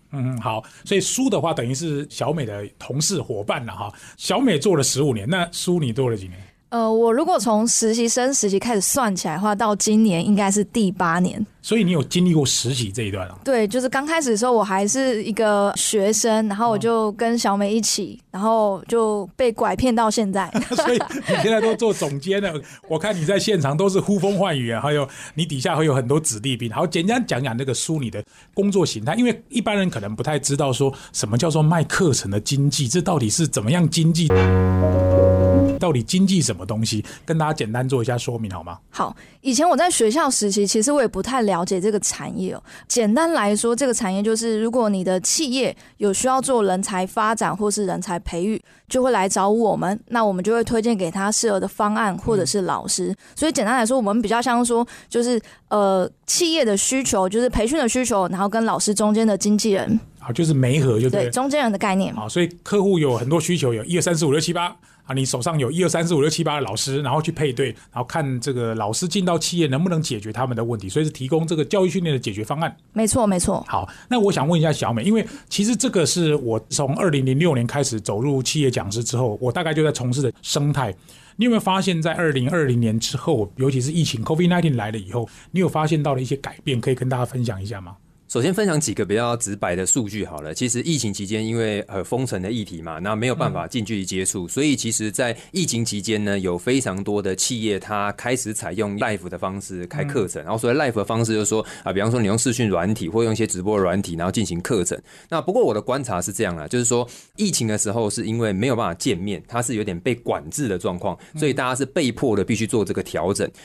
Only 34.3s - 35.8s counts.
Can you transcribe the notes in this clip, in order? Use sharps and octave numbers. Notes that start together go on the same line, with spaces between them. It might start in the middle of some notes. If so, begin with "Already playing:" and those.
Already playing: F#2 A#4
D#5
C#5
C#5
B4
C#5
C#4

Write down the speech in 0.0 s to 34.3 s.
嗯，好，所以苏的话等于是小美的同事伙伴了哈。小美做了十五年，那苏你做了几年？呃，我如果从实习生实习开始算起来的话，到今年应该是第八年。所以你有经历过实习这一段啊？对，就是刚开始的时候，我还是一个学生，然后我就跟小美一起，然后就被拐骗到现在。所以你现在都做总监了，我看你在现场都是呼风唤雨啊，还有你底下会有很多子弟兵。好，简单讲讲这个书里的工作形态，因为一般人可能不太知道说什么叫做卖课程的经济，这到底是怎么样经济？